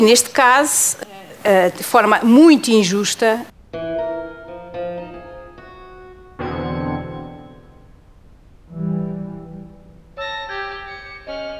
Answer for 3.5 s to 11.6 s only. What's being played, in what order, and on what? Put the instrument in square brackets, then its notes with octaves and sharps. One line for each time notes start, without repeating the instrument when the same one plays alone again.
[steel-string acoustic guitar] E3
A#4
F3
F3
D#4
G#4
F#4
[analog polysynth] E2 B2 D3 C4 G#6 C#7
[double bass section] E3 G3
[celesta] C#5 E6 [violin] A5 A#6
[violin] G4 [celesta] G6 G#6
[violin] C#7
[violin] C#4 F6 [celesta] D#5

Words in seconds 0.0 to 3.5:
neste caso, uh, de forma muito injusta,